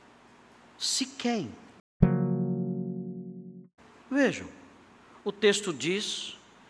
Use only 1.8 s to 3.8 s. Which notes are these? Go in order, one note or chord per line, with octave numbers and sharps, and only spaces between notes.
C#3 F3 F#3 A#3